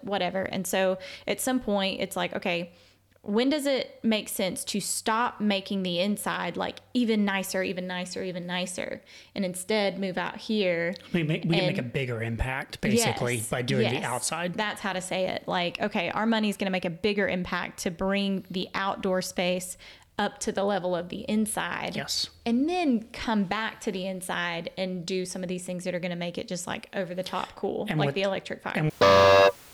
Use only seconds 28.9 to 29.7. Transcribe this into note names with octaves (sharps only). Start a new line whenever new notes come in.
B4 D5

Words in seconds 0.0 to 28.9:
whatever. And so at some point it's like okay when does it make sense to stop making the inside like even nicer even nicer even nicer and instead move out here we, make, we can make a bigger impact basically Yes, by doing the outside? That's how to say it. Like, okay, our money is going to make a bigger impact to bring the outdoor space up to the level of the inside. Yes. And then come back to the inside and do some of these things that are going to make it just like over the top cool, And like with- the electric fireplace. And